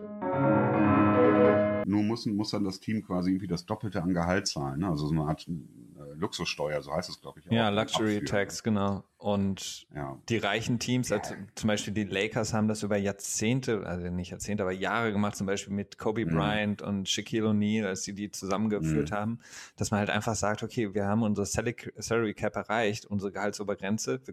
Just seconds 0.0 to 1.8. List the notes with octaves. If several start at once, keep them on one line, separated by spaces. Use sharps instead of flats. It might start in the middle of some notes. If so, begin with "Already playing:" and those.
Already playing: G#3
F#3
C#3
G#2
B2
G#2
F#2
G#2
B3
G#3
B3
G#3